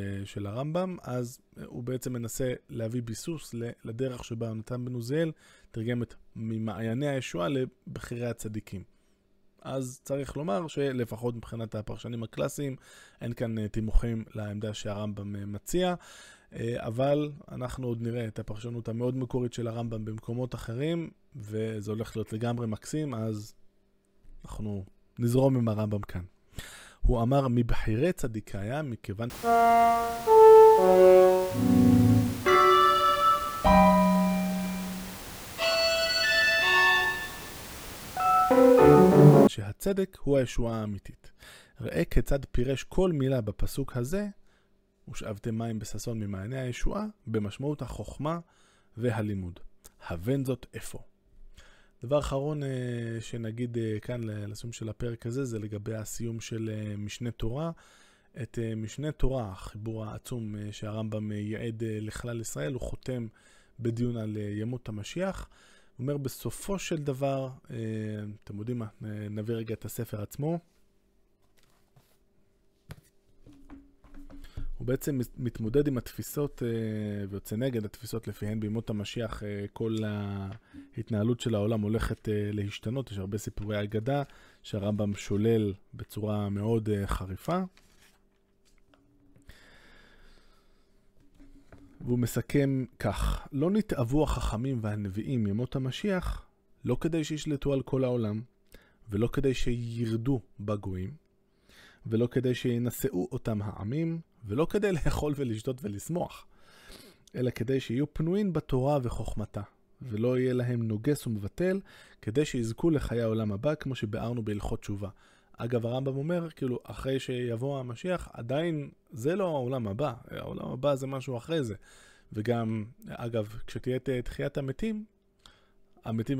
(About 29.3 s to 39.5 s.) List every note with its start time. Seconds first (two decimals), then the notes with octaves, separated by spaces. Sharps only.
29.44 A#3
30.27 A4
30.78 F#3
31.49 A1 F#2 F#3 A#3 B3 C#4
32.46 F#4 D5 E6 F6 B6
33.64 F#3 D#5 G5 B5
35.58 E5 F#6
36.23 A5
36.60 F#4 A#5
38.17 F#5 E6
38.51 C4 B4
38.78 D2 D4 F#4 A4 D#6
38.96 F#3 G3
39.12 D3 D#3 F#3 G3 A3 A4
39.32 F#3 G#3 A3 C#4 F4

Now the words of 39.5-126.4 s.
שהצדק הוא הישועה האמיתית. ראה כיצד פירש כל מילה בפסוק הזה ושאבתם מים בששון ממעייני הישועה, במשמעות החוכמה והלימוד. הבן זאת אפוא. דבר אחרון אה, שנגיד אה, כאן לסיום של הפרק הזה, זה לגבי הסיום של אה, משנה תורה. את משנה תורה, החיבור העצום שהרמב"ם ייעד לכלל ישראל, הוא חותם בדיון על ימות המשיח. אומר, בסופו של דבר, אתם יודעים מה, נביא רגע את הספר עצמו. הוא בעצם מתמודד עם התפיסות אה, ויוצא נגד התפיסות לפיהן בימות המשיח אה, כל ההתנהלות של העולם הולכת אה, להשתנות. יש הרבה סיפורי אגדה שהרמב"ם שולל בצורה מאוד חריפה. והוא מסכם כך: לא נתאבו החכמים והנביאים ימות המשיח, לא כדי שישלטו על כל העולם, ולא כדי שירדו בגויים, ולא כדי שינשאו אותם העמים, ולא כדי לאכול ולשתות ולשמוח, אלא כדי שיהיו פנויים בתורה וחוכמתה, ולא יהיה להם נוגס ומבטל, כדי שיזכו לחיי העולם הבא, כמו שביארנו בהלכות תשובה. אגב, הרמב"ם אומר, כאילו, אחרי שיבוא המשיח, עדיין זה לא העולם הבא, העולם הבא זה משהו אחרי זה. וגם, אגב, כשתהיה תחיית המתים, המתים